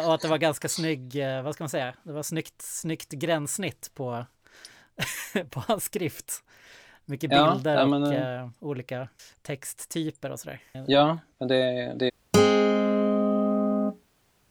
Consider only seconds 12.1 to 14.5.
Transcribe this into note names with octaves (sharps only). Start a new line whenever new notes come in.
G#3 C4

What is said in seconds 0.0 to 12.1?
Och, och att det var ganska snygg, eh, vad ska man säga, det var snyggt, snyggt gränssnitt på, på hans skrift. Mycket bilder ja, men, och eh, olika texttyper och sådär. Ja, men det är, det